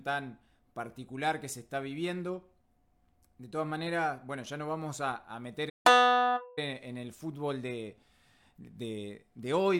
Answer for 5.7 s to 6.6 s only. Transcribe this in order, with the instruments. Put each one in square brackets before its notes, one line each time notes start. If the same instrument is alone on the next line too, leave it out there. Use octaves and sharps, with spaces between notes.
[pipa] B3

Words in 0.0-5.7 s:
tan particular que se está viviendo. De todas maneras, bueno, ya no vamos a, meter